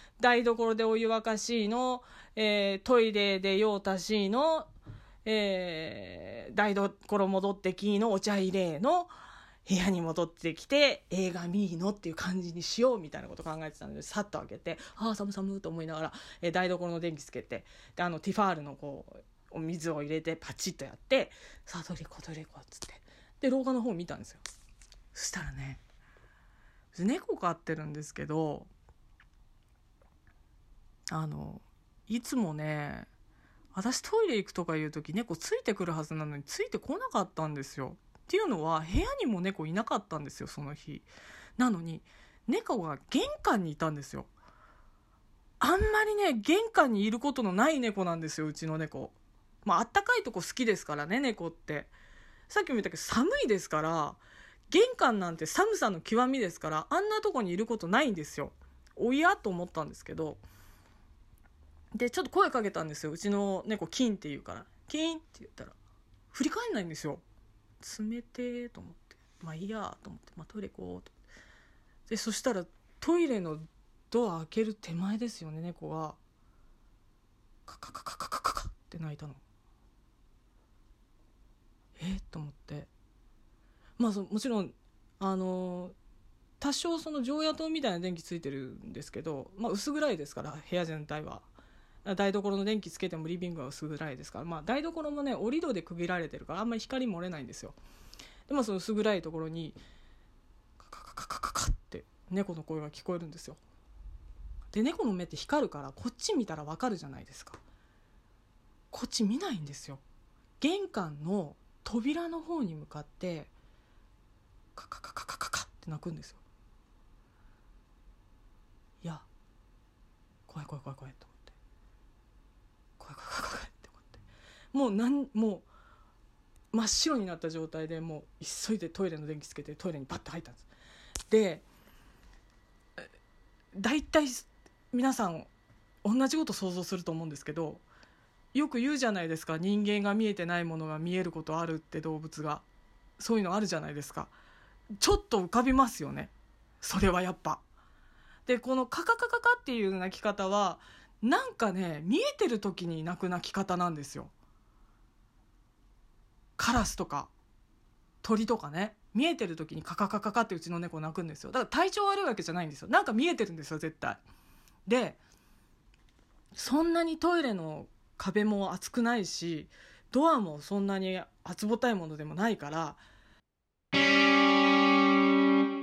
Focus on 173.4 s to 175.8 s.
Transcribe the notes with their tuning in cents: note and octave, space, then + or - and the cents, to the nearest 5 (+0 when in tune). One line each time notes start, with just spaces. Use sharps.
G3 +0 C#4 +0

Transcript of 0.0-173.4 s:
台所でお湯沸かしいの、えー、トイレで用足しいの、えー、台所戻ってきいのお茶入れの、部屋に戻ってきて、映画見いのっていう感じにしようみたいなこと考えてたので、さっと開けて、ああ、寒寒と思いながら、えー、台所の電気つけて、で、あの、ティファールのこう、お水を入れてパチッとやって、さあ、トイレ行こう、トイレ行こ、つって。で、廊下の方見たんですよ。そしたらね、猫飼ってるんですけど、あの、いつもね、私トイレ行くとかいう時猫ついてくるはずなのについてこなかったんですよ。っていうのは、部屋にも猫いなかったんですよ、その日。なのに、猫が玄関にいたんですよ。あんまりね、玄関にいることのない猫なんですよ、うちの猫。まあ、あったかいとこ好きですからね、猫って。さっきも言ったけど寒いですから、玄関なんて寒さの極みですから、あんなとこにいることないんですよ。おやと思ったんですけど。で、ちょっと声かけたんですよ。うちの猫、キンって言うから。キンって言ったら、振り返んないんですよ。冷てーと思って。まあいいやと思って。まあトイレ行こうと。で、そしたら、トイレのドア開ける手前ですよね、猫が。カカカカカカカって泣いたの。と思ってまあそもちろんあの多少その常夜灯みたいな電気ついてるんですけど、まあ、薄暗いですから部屋全体は台所の電気つけてもリビングは薄暗いですから、まあ、台所もね、折り戸で区切られてるから、あんまり光漏れないんですよ。でもその薄暗いところに、カカカカカカカって猫の声が聞こえるんですよ。で、猫の目って光るから、こっち見たらわかるじゃないですか。こっち見ないんですよ。玄関の扉の方に向かって、カカカカカカカって鳴くんですよ。いや、怖い怖い怖い怖いと思って。怖い怖い怖い怖いって思ってもうなんもう真っ白になった状態でもう急いでトイレの電気つけてトイレにバッて入ったんですで大体皆さん同じこと想像すると思うんですけどよく言うじゃないですか人間が見えてないものが見えることあるって動物がそういうのあるじゃないですかちょっと浮かびますよねそれはやっぱでこのカカカカカっていう鳴き方はなんかね、見えてる時に鳴く鳴き方なんですよ。カラスとか、鳥とかね、見えてる時にカカカカカってうちの猫鳴くんですよ。だから体調悪いわけじゃないんですよ。なんか見えてるんですよ、絶対。で、そんなにトイレの壁も厚くないし、ドアもそんなに厚ぼたいものでもないから、